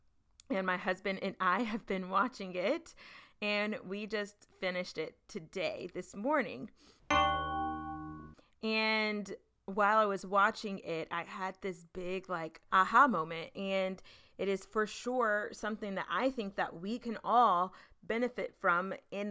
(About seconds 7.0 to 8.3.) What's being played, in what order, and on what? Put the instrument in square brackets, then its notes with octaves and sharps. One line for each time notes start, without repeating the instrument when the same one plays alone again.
[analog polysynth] D#2 [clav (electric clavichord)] D4 [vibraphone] G5 [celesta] C6 C#6 F#6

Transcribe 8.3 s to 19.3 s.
And while I was watching it, I had this big like aha moment and it is for sure something that I think that we can all benefit from in